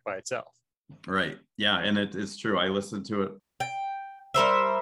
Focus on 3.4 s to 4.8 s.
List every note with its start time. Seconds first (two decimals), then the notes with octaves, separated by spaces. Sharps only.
3.60 G5
4.34 G3 A#4 C5 E5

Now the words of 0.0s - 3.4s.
by itself. Right. Yeah, and it, it's true. I listen to it